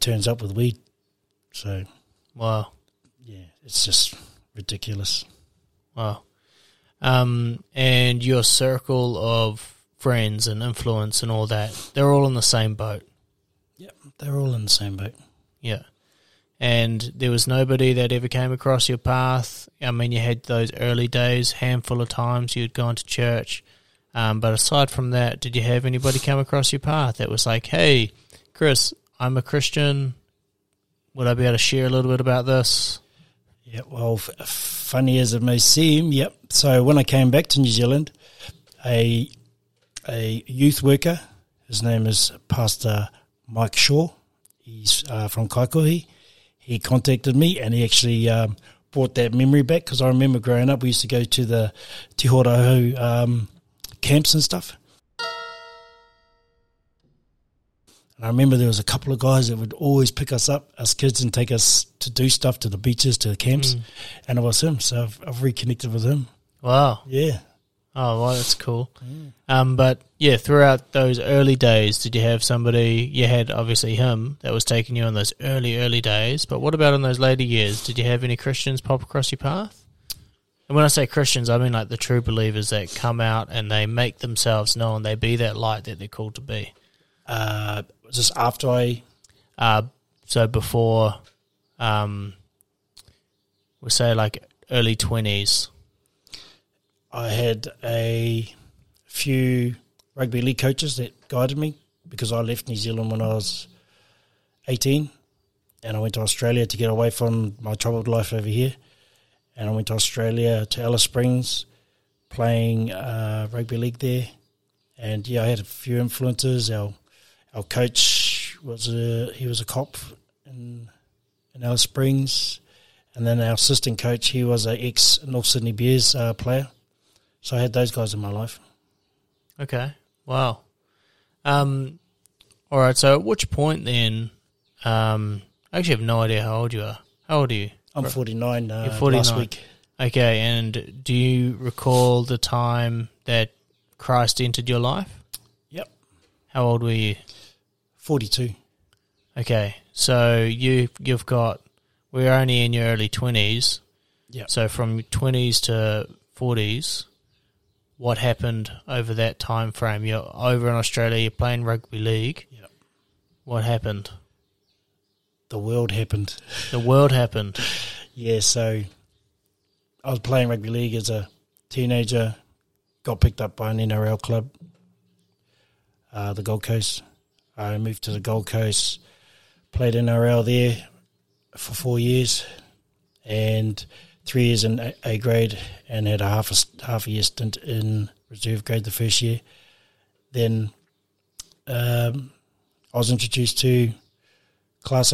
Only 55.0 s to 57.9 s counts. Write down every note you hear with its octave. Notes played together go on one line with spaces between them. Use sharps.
A#4 E5